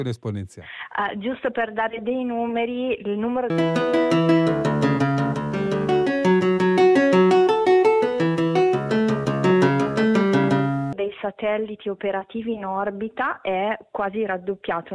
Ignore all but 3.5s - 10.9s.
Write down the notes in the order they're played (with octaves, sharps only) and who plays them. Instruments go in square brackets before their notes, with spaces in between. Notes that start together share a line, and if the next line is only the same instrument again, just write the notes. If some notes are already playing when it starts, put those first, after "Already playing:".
Already playing: [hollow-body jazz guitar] E3
E4
B3
E4
E3
E4
D2
D2
C#3
C#3
D2
D2
G3
D2
F#4
C#4
F#3
F#3
F#3
F#4
C#4
F#3
F#4
A4
F#4
A4
B3
E3
E3
F#4
C#2
A3
C#2
C#2
F#3
C#3
C#2
A3
G3
C#3
C#3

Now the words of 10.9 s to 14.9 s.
dei satelliti operativi in orbita è quasi raddoppiato